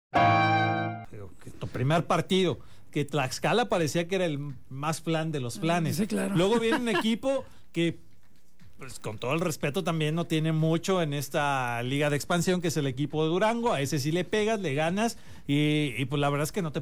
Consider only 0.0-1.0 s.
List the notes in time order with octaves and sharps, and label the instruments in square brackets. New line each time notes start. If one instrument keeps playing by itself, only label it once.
[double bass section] A2 [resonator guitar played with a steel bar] E3 D#4 C#5 [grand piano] F5 [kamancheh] G5